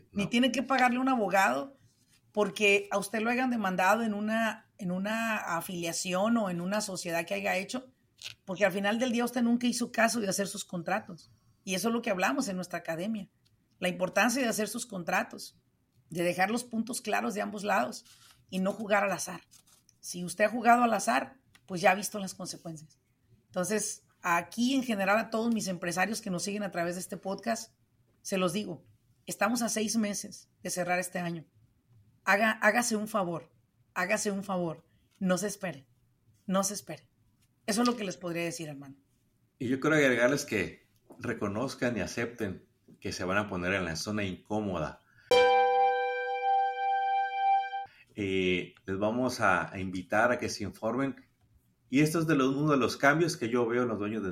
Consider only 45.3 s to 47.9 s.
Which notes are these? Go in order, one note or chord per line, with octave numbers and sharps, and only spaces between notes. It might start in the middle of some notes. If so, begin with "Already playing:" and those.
B4 G5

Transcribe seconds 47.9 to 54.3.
Eh, les vamos a, invitar a que se informen. Y esto es de uno de los cambios que yo veo en los dueños de